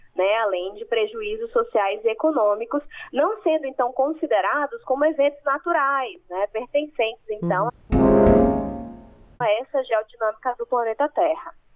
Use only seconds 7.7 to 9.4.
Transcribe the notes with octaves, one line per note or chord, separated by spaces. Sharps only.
C3 D#3 G#3 C4 C#4 F4
A#3